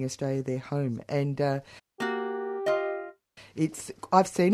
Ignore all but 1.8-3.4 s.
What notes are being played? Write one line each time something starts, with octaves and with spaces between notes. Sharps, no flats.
A#3 F#4 G4
F4 D#5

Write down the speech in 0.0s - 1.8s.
Australia their home. And uh,